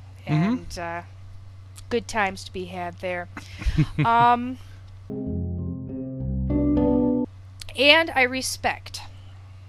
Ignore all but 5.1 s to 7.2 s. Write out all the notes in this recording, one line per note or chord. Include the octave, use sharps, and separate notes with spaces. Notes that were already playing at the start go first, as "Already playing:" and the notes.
Already playing: C3 G#3 C4
F2
C3
C3
C2
B2 D4
B2 B3 D4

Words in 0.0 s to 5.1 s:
Mhm. and uh, good times to be had there. um,